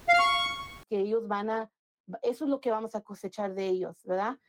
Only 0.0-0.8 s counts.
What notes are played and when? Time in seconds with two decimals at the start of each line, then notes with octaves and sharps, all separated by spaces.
0.09 F5
0.14 F6
0.19 C#6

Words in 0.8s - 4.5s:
Que ellos van a, eso es lo que vamos a cosechar de ellos, ¿verdad?